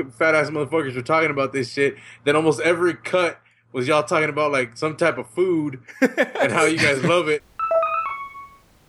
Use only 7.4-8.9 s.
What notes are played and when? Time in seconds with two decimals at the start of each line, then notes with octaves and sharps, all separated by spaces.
7.59 E6
7.71 E5
7.83 D#6
7.94 E6
8.06 C#6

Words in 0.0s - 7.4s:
fat ass motherfuckers were talking about this shit. Then almost every cut was y'all talking about like some type of food and how you guys love it.